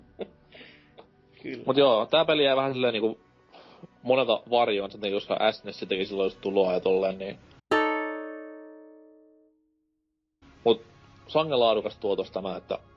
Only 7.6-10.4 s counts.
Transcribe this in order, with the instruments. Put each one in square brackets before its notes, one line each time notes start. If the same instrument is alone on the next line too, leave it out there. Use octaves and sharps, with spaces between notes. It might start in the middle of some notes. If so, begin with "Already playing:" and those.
[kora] D#4 A4 C#5 D5